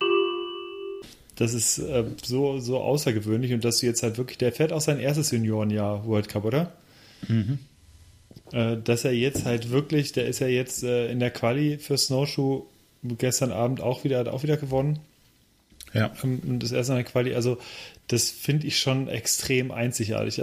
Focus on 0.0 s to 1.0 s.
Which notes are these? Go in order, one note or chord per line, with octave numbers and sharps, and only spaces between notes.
F4 G4 D6 E7 F#7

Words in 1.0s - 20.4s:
das ist äh, so, so außergewöhnlich und dass du jetzt halt wirklich, der fährt auch sein erstes Juniorenjahr World Cup, oder? Mhm. Äh, dass er jetzt halt wirklich, der ist ja jetzt äh, in der Quali für Snowshoe gestern Abend auch wieder, hat auch wieder gewonnen. Ja. Ähm, und das erste Mal Quali, also das finde ich schon extrem einzigartig.